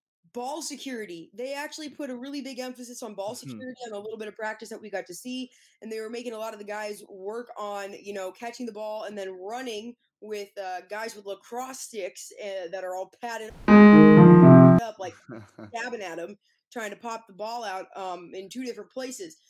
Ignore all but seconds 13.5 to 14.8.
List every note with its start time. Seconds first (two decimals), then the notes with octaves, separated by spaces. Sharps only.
13.68 G#3
13.92 D#3
14.17 F3
14.42 C3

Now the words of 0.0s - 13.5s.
ball security. They actually put a really big emphasis on ball mm-hmm. security and a little bit of practice that we got to see. And they were making a lot of the guys work on, you know, catching the ball and then running with uh, guys with lacrosse sticks uh, that are all padded